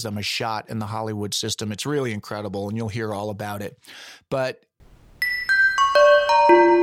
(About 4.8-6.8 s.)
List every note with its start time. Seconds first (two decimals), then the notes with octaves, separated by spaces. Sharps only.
5.22 B6
5.49 G6
5.78 C#6
5.95 D5
6.29 A#5
6.49 F4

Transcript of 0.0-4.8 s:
them a shot in the Hollywood system. It's really incredible, and you'll hear all about it. But